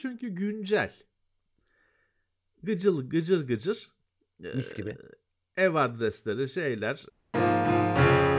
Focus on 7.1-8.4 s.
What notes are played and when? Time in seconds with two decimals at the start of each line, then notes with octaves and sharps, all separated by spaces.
7.34 G#2 F3 A#3
7.65 G#2 F3
7.96 F2 C#3 F3 C#4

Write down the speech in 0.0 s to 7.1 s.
çünkü güncel. Gıcıl gıcır gıcır. Mis gibi. E, ev adresleri, şeyler,